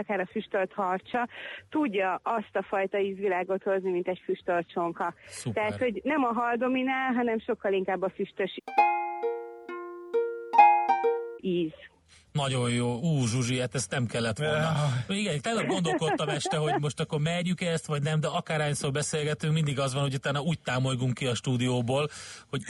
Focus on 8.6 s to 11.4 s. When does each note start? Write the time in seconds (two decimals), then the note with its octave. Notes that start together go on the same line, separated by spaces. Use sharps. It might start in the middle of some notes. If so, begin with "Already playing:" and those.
8.68 G5
8.77 F4 F5 G#5
9.23 A#4
9.69 F4
10.13 A#4
10.53 A#5
10.58 F4 F5 G#5
10.89 G5 A#5
11.03 A#4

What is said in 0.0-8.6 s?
akár a füstölt harcsa, tudja azt a fajta ízvilágot hozni, mint egy füstölt csonka. Szuper. Tehát, hogy nem a hal dominál, hanem sokkal inkább a füstös